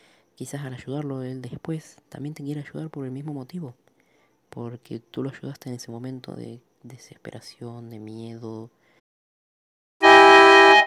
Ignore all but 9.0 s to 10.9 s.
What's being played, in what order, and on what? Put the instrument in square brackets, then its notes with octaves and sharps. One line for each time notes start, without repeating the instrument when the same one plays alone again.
[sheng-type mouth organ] E4 G4 [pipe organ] D#5 G#5